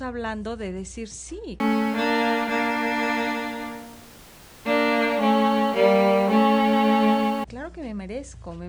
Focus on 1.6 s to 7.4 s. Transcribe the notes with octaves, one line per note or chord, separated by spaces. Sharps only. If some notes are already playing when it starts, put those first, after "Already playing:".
Already playing: A3 C#4
A#3 D4
A#3 D4
A#3 D4
A3 C#4
G3 A#3
A3 C#4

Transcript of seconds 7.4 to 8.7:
claro que me merezco, me